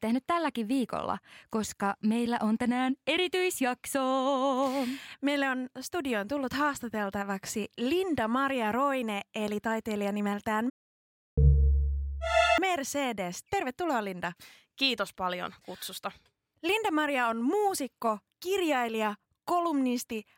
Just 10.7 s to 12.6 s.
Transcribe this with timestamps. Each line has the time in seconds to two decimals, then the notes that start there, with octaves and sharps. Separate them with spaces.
11.37 C#2
12.20 E5 F5 A5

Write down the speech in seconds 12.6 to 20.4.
Mercedes. Tervetuloa Linda. Kiitos paljon kutsusta. Linda Maria on muusikko, kirjailija, kolumnisti,